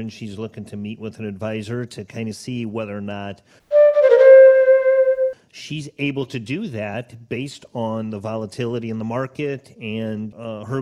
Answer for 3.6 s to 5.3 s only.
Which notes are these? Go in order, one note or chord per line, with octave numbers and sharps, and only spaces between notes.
D5
D5
C5
A#4
C5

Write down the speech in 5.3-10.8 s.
she's able to do that based on the volatility in the market and uh, her